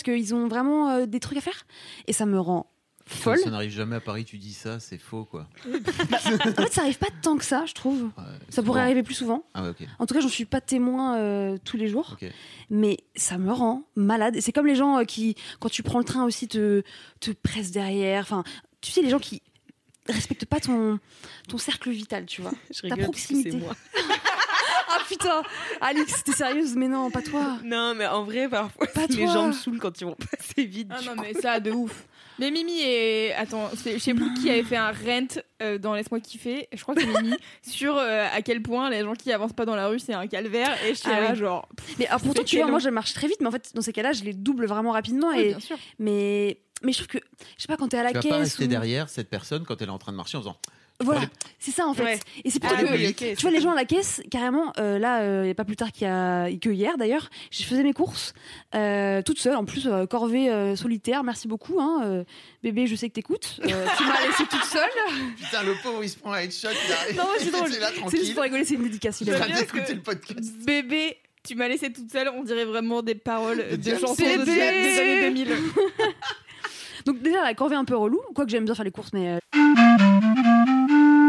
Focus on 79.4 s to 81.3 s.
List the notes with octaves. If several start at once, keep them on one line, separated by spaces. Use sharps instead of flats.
D4
A#3
G3
A3
C4
A#3
C4
D4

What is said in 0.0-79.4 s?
qu'ils ont vraiment euh, des trucs à faire. Et ça me rend folle. Ça n'arrive jamais à Paris, tu dis ça, c'est faux, quoi. En fait, ça arrive pas tant que ça, je trouve. Ouais, Ça pourrait bon. arriver plus souvent. Ah ouais. En tout cas, j'en suis pas témoin euh, tous les jours. Mais ça me rend malade. C'est comme les gens euh, qui, quand tu prends le train aussi, te, te pressent derrière. Enfin, tu sais, les gens qui respectent pas ton, ton cercle vital, tu vois. Je Ta rigole parce que proximité. moi. Ah putain Alix, t'es sérieuse? Mais non, pas toi. Non, mais en vrai, parfois, Pas les toi. gens me saoulent quand ils vont passer vite. Ah non, coup. mais ça, de ouf. Mais Mimi et. Attends, c'est- je sais plus qui avait fait un rent euh, dans Laisse-moi kiffer. Je crois que c'est Mimi. sur euh, à quel point les gens qui avancent pas dans la rue, c'est un calvaire. Et je suis Ah là, oui. genre. Mais alors, pourtant, tu vois, moi, je marche très vite, mais en fait, dans ces cas-là, je les double vraiment rapidement. Oui, et, bien sûr. mais, mais je trouve que, je sais pas, quand t'es à la Tu vas caisse. pas rester ou- derrière cette personne quand elle est en train de marcher en faisant. Voilà, c'est ça en fait. Ouais. Et c'est pour Ah que oui, tu vois les gens à la caisse carrément euh, là a pas plus tard qu'il y a que hier d'ailleurs, je faisais mes courses euh, toute seule en plus euh, corvée euh, solitaire, merci beaucoup hein, euh, bébé, je sais que t'écoutes. Euh, tu m'as laissé toute seule. Putain, le pauvre, il se prend un headshot, il. Non, c'est drôle. C'est juste pour rigoler, c'est une dédicace, il Bien d'écouter le podcast. Bébé, tu m'as laissé toute seule. On dirait vraiment des paroles De de chansons Bébé. de des années 2000. Donc déjà la corvée un peu relou, quoique j'aime bien faire les courses, mais euh,